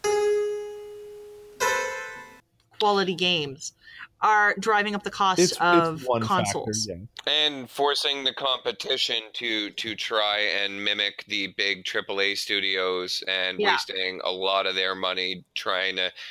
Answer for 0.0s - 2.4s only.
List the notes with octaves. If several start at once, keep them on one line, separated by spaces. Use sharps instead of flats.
G#4
A4 B4 C5